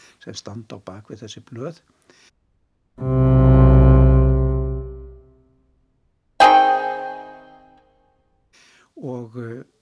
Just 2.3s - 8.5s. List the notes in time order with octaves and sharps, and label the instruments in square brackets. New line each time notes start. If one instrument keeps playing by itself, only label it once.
[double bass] B1 C3
[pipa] D#3 C4 G#4 G5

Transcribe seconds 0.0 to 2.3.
sem standa á bak við þessi blöð